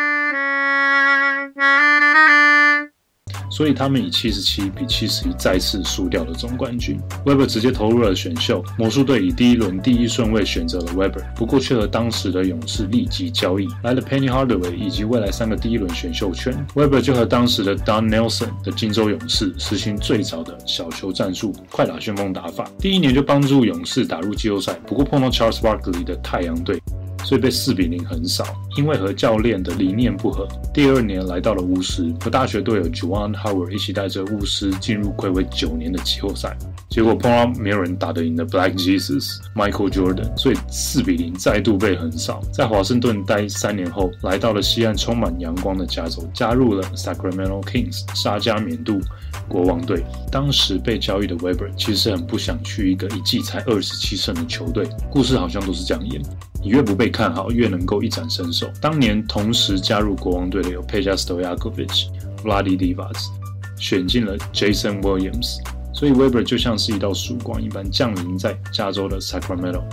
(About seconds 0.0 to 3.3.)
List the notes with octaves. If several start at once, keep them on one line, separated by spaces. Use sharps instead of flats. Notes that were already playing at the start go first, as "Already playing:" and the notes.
Already playing: D4
C#4
C#4
D4
D4
D#4
D4